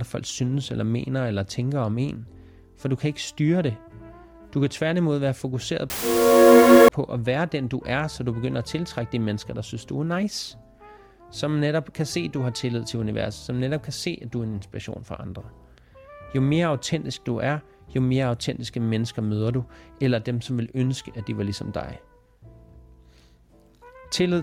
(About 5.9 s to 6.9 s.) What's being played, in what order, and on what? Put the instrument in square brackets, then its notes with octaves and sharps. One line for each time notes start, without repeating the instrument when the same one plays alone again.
[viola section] B3 F4 A#4 C#5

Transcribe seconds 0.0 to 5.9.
folk synes, eller mener, eller tænker om en. For du kan ikke styre det. Du kan tværtimod være fokuseret